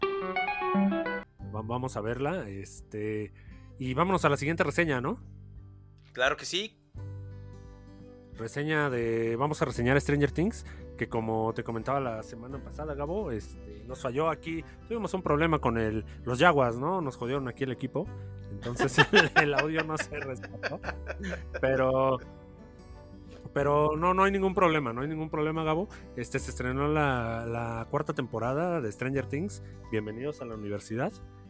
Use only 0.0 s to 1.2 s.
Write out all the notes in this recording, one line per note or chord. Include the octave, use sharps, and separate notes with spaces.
G4
F#3
F#5
G#5
F#4
G3
E4
B4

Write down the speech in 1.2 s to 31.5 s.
Va- Vamos a verla, este... Y vámonos a la siguiente reseña, ¿no? Claro que sí. reseña de. Vamos a reseñar Stranger Things. Que como te comentaba la semana pasada, Gabo, este, nos falló aquí. Tuvimos un problema con el, los Jaguars, ¿no? Nos jodieron aquí el equipo. Entonces el audio no se respetó. Pero. Pero no, no hay ningún problema, no hay ningún problema, Gabo. Este se estrenó la, la cuarta temporada de Stranger Things. Bienvenidos a la universidad.